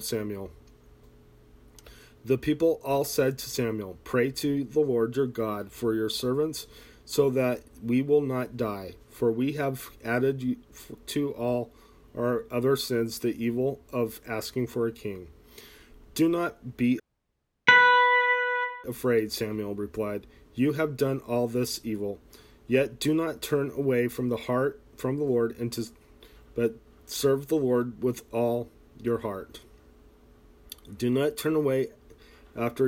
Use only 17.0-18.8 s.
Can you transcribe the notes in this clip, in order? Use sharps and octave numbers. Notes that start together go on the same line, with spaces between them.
B4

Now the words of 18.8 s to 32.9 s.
afraid, Samuel replied. You have done all this evil. Yet do not turn away from the heart from the Lord into but Serve the Lord with all your heart. Do not turn away after